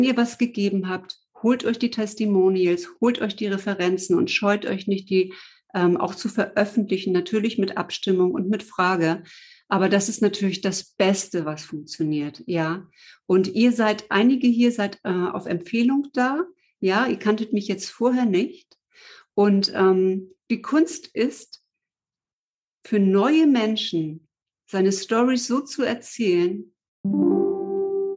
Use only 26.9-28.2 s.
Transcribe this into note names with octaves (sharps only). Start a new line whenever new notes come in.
G3
D4
F4
G4